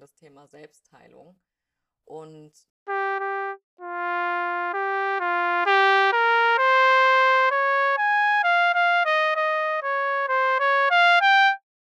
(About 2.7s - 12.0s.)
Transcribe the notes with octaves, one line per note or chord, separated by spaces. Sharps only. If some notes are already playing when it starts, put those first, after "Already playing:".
G4
G4
F4
G4
F4
G4
A#4
C5
C#5
G#5
F5
F5
D#5
D#5
C#5
C5
C#5
F5
G5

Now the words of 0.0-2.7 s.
das Thema Selbstheilung. Und